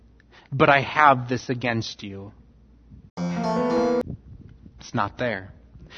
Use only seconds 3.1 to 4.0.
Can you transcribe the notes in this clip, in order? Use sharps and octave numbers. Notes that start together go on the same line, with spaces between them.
F2
A#3
A3
B3
E3
A#3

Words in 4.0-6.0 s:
It's not there.